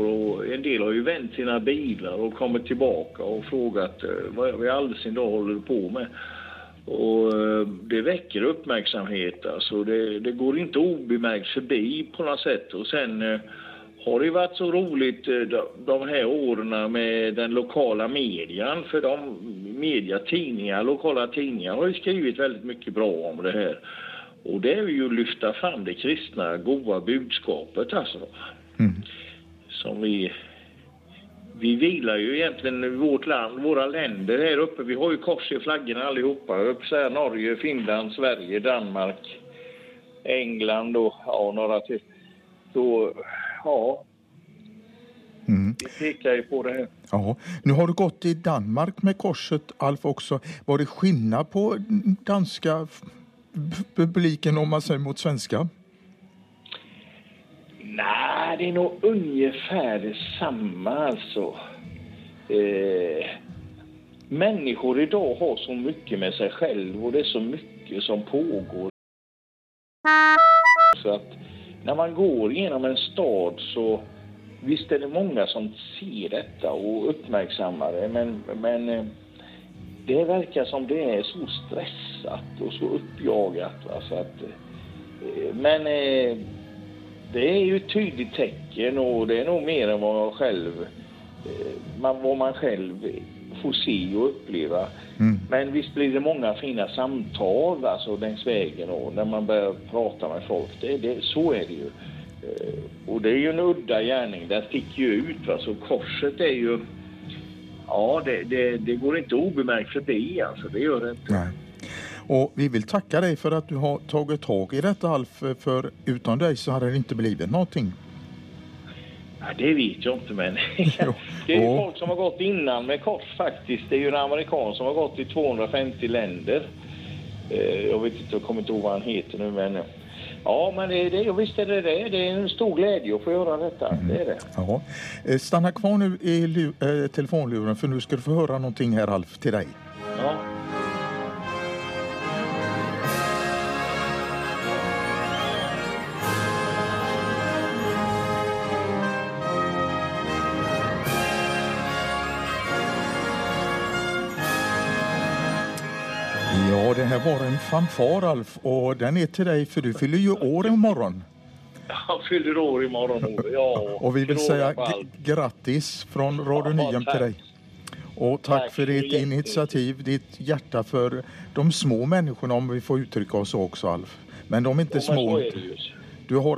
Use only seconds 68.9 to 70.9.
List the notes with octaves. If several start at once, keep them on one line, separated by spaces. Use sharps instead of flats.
D#4
E5
B5
E5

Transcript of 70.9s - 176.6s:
så att när man går genom en stad så visst är det många som ser detta och uppmärksammar det men, men eh, det verkar som det är så stressat och så uppjagat. Va? Så att, eh, men eh, det är ju ett tydligt tecken och det är nog mer än vad man själv, vad man själv får se och uppleva. Mm. Men visst blir det många fina samtal alltså, längs vägen och när man börjar prata med folk. Det, det, så är det ju. Eh, Och det är ju en udda gärning. Den sticker ju ut. Va? Så korset är ju... Ja, det, det, det går inte obemärkt förbi alltså. Det gör det inte. Nej. Och vi vill tacka dig för att du har tagit tag i detta Alf, för utan dig så hade det inte blivit någonting. Ja, det vet jag inte, men det är ju folk som har gått innan med kors faktiskt. Det är ju en amerikan som har gått i 250 länder. Eh, Jag vet inte, jag kommer inte ihåg vad han heter nu, men... Ja, men det, det, visst är det det. Det är en stor glädje att få göra detta. Det är det. Ja. Eh, Stanna kvar nu i eh, telefonluren för nu ska du få höra någonting här Alf till dig. Ja. Ja, det här var en fanfar Alf och den är till dig för du fyller ju år imorgon. Han fyller år imorgon. Ove. Ja, Och vi vill säga grattis från Radio Ja, Nyhem till dig. Och tack, Tack för ditt initiativ, ditt hjärta för de små människorna om vi får uttrycka oss så också Alf. Men de är inte Ja, små. är. Du har